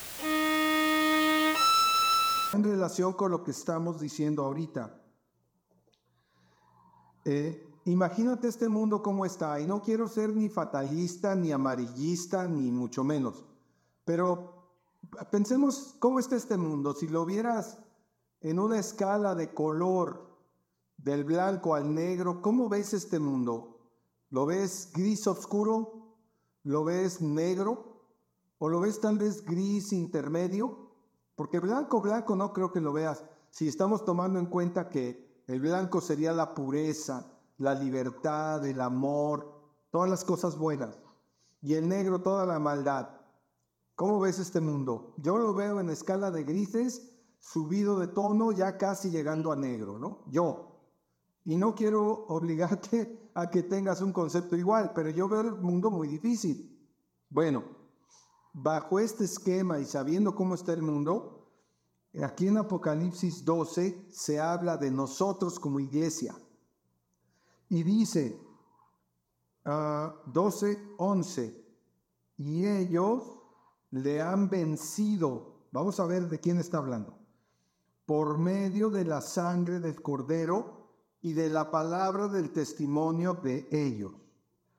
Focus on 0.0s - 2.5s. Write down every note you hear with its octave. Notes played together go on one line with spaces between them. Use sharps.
D#4
E6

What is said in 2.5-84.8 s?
en relación con lo que estamos diciendo ahorita. Eh, imagínate este mundo como está, y no quiero ser ni fatalista, ni amarillista, ni mucho menos, pero pensemos cómo está este mundo. Si lo vieras en una escala de color del blanco al negro, ¿cómo ves este mundo? ¿Lo ves gris oscuro? ¿Lo ves negro? ¿O lo ves tal vez gris intermedio? Porque blanco, blanco no creo que lo veas. Si estamos tomando en cuenta que el blanco sería la pureza, la libertad, el amor, todas las cosas buenas. Y el negro, toda la maldad. ¿Cómo ves este mundo? Yo lo veo en escala de grises, subido de tono, ya casi llegando a negro, ¿no? Yo, y no quiero obligarte a que tengas un concepto igual, pero yo veo el mundo muy difícil. Bueno, bajo este esquema y sabiendo cómo está el mundo, aquí en Apocalipsis 12 se habla de nosotros como iglesia. Y dice, 12, 11, y ellos le han vencido. Vamos a ver de quién está hablando. Por medio de la sangre del cordero y de la palabra del testimonio de ellos,